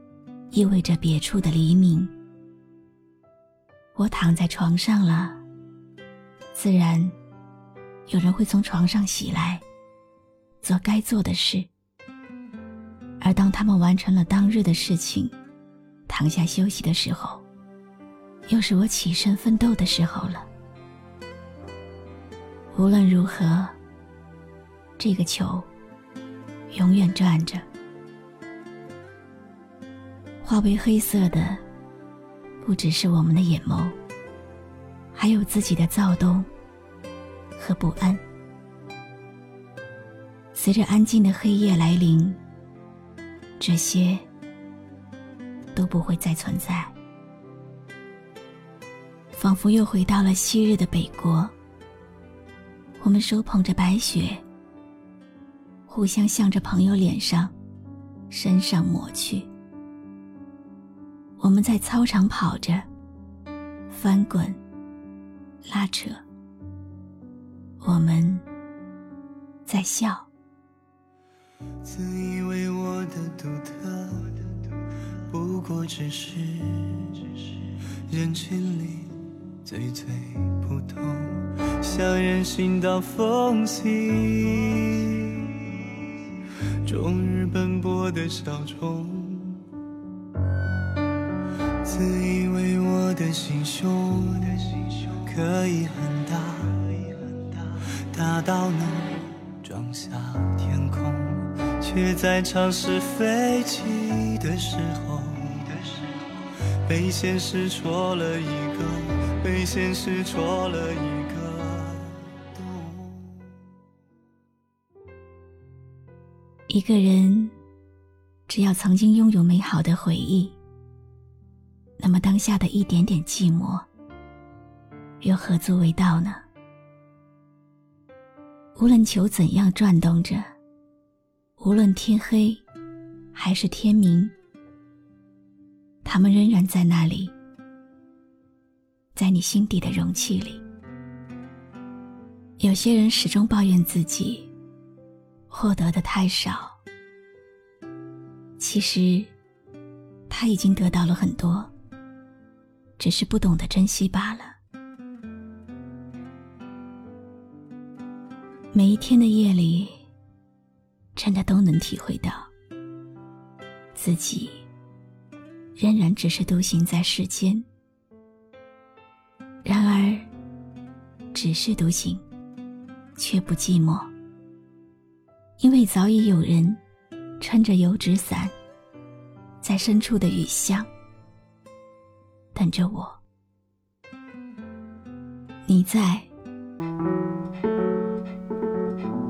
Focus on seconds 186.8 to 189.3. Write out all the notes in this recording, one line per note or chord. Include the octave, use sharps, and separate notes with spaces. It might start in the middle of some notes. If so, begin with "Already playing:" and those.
Already playing: E3
E3
F#3
A3
F#3
A3
A3
F#3
F#3
A2
B2